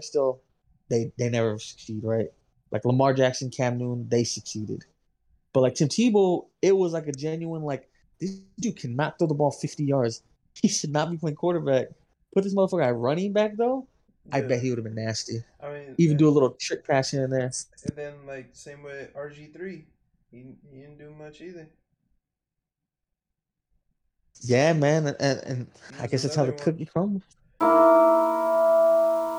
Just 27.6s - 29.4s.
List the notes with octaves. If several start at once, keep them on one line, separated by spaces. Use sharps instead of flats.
A#3 E4